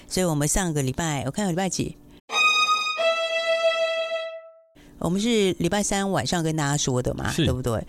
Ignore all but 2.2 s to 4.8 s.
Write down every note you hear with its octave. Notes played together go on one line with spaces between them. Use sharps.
D#6
E5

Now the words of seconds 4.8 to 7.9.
我们是礼拜三晚上跟大家说的嘛，对不对？